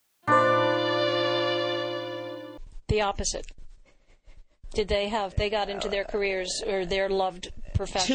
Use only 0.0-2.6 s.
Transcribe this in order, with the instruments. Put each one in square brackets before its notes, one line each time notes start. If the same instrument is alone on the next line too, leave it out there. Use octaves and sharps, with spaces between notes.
[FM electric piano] A#2 D#4 C5 [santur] D4 B4 [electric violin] F4 D5